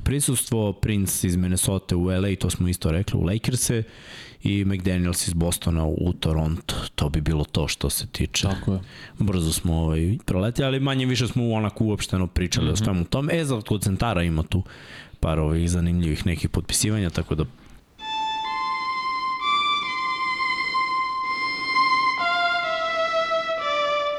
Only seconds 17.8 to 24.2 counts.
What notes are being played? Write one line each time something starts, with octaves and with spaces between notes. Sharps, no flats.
A5
C6
D6
C6
C6
F5
E5
D5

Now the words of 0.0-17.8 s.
-hmm. prisustvo. Prince iz Minnesota u LA, to smo isto rekli, u Lakerse. I McDaniels iz Bostona u, Toronto. To bi bilo to što se tiče. Tako je. Brzo smo ovaj, proletili, ali manje više smo onako uopšteno pričali mm -hmm. o svemu tome. E, za kod centara ima tu par ovih zanimljivih nekih potpisivanja, tako da